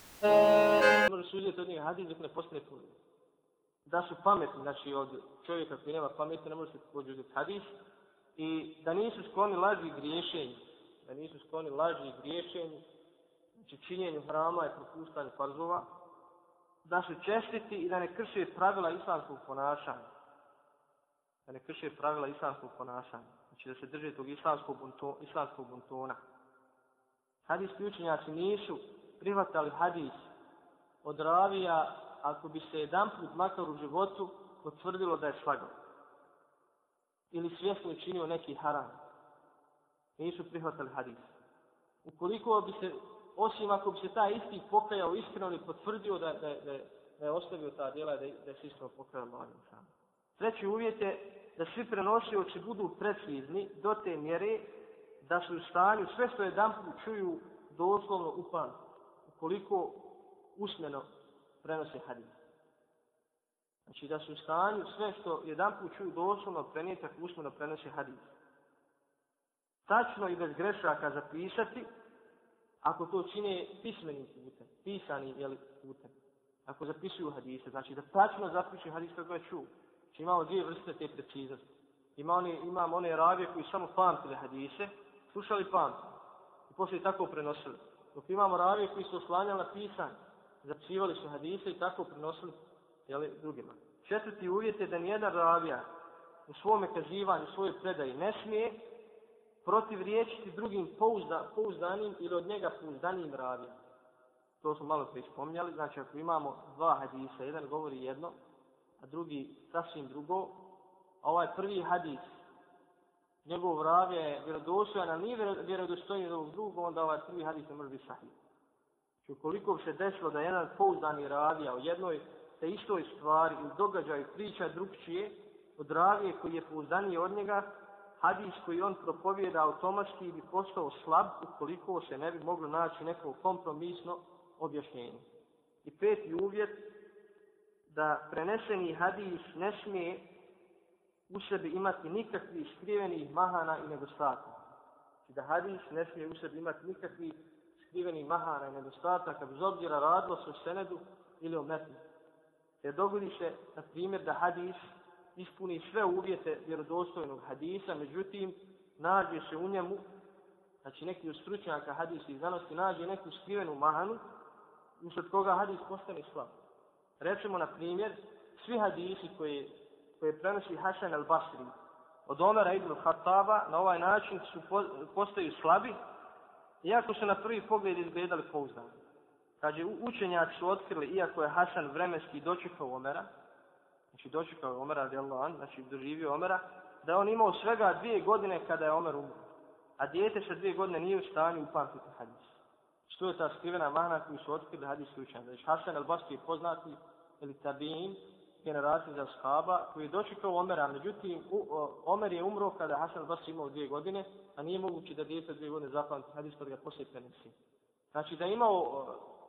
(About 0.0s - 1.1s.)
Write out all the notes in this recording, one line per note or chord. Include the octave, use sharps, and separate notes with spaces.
A2 D3 G#3
G#3 C5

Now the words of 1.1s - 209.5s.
može se uzeti od njega hadis dok ne postane punoljetni. Da su pametni, znači od čovjeka koji nema pameti, ne može se uzeti hadis, i da nisu skloni laži i griješenju, da nisu skloni laži i griješenju, znači činjenju hrama i propustanju farzova, da su čestiti i da ne krše pravila islamskog ponašanja. Da ne krše pravila islamskog ponašanja. Znači da se drže tog islamskog, bunto, islamskog buntona. Hadijski učenjaci nisu prihvatali hadis od ravija ako bi se jedan put makar u životu potvrdilo da je slagao ili svjesno činio neki haram. Nisu prihvatali hadis. Ukoliko bi se, osim ako bi se taj isti pokajao iskreno i potvrdio da, da, da, da je ostavio ta djela da, da je se iskreno pokajao Allahom sam. Treći uvjet je da svi prenosioci budu precizni do te mjere da su u stanju sve što je put čuju doslovno upan ukoliko usmeno prenose hadis. Znači da su u stanju sve što jedan put čuju doslovno prenijeti ako usmeno prenose hadis. Tačno i bez grešaka zapisati ako to čine pismenim putem, pisanim jeli, putem. Ako zapisuju hadise, znači da tačno zapišu hadis kako je čuo. Znači imamo dvije vrste te preciznosti. Ima one, imamo one ravije koji samo pamtili hadise, slušali pamti i poslije tako prenosili. Dok imamo ravije koji su oslanjali na pisanje, zapisivali su hadise i tako prenosili jeli, drugima. Četvrti uvjet je da nijedan ravija u svome kazivanju, u svojoj predaji ne smije protiv riječiti drugim pouzda, pouzdanim ili od njega pouzdanim ravijom. To smo malo prije spominjali. Znači, ako imamo dva hadisa, jedan govori jedno, a drugi sasvim drugo, a ovaj prvi hadis, njegov ravija je vjerodostojan, a nije vjerodostojan od ovog drugog, onda ovaj prvi hadis ne može biti sahih. Znači, ukoliko bi se desilo da jedan pouzdani ravija u jednoj te istoj stvari ili događaju priča drugčije od ravije koji je pouzdaniji od njega, hadis koji on propovijeda automatski bi postao slab ukoliko se ne bi moglo naći neko kompromisno objašnjenje. I peti uvjet, da preneseni hadis ne smije u sebi imati nikakvih skrivenih mahana i nedostataka. Znači da hadis ne smije u sebi imati nikakvih skrivenih mahana i nedostataka, bez obzira radilo se o senedu ili o metnu. Jer dogodi se, na primjer, da hadis ispuni sve uvjete vjerodostojnog hadisa, međutim, nađe se u njemu, znači neki od stručnjaka hadisa i znanosti, nađe neku skrivenu mahanu, usred koga hadis postane slab. Recimo, na primjer, svi hadisi koje, koje prenosi Hasan al-Basri od Omera ibn Khattaba na ovaj način su postaju slabi, iako su na prvi pogled izgledali pouzdano. Kaže, učenjaci su otkrili, iako je Hasan vremenski dočekao Omera, znači dočekao Omera, radijallahu an, znači doživio Omera, da on imao svega dvije godine kada je Omer umro. A dijete sa dvije godine nije u stanju upamtiti hadis. Što je ta skrivena mana koju su otkrili hadijski učenjaci? Znači, Hasan al-Basri je poznati, ili tabiin, generacija za shaba, koji je dočekao Omera, međutim, u, o, Omer je umro kada Hasan Basri imao dvije godine, a nije moguće da dijete dvije godine zapamti hadis kada ga poslije prenesi. Znači, da je imao